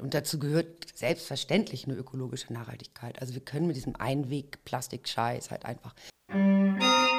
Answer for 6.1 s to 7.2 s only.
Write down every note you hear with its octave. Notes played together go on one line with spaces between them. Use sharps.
G3
C4 A#5 D#6 F6